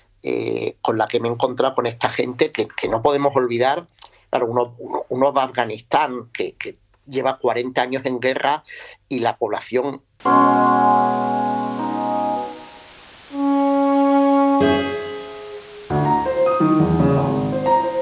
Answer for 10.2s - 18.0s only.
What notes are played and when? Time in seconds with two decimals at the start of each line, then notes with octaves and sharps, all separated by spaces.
10.25 B2 G#3 C#4 C6
11.79 D#4
13.33 C#4
14.60 G#4 C5 E5
15.90 D2
16.05 A#5
16.26 C5
16.46 D#6
16.60 D#3
16.79 E2
17.00 C#3
17.17 G#1
17.52 C5
17.66 A#5
17.83 C5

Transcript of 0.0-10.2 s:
eh, con la que me he encontrado con esta gente que, que no podemos olvidar. Claro, uno, uno, va a Afganistán, que, que lleva 40 años en guerra y la población